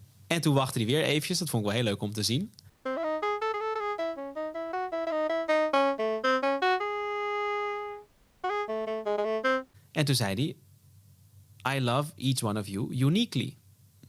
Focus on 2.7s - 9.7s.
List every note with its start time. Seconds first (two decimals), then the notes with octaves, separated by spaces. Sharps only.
2.85 C4
2.97 E4
3.04 D#4
3.22 G#4
3.42 A4
3.54 G#4
3.60 A4
3.75 A4
3.80 G#4
3.99 E4
4.17 C#4
4.36 D#4
4.55 E4
4.73 F#4
4.92 E4
5.07 E4
5.11 D#4
5.29 E4
5.48 D#4
5.73 C#4
5.99 A3
6.24 C4
6.43 C#4
6.62 F#4
6.80 G#4
8.44 F#4
8.50 G#4
8.68 A3
8.87 A3
9.06 G#3
9.18 G#3
9.25 A3
9.44 C4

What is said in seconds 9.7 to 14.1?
En toen zei hij, I love each one of you uniquely.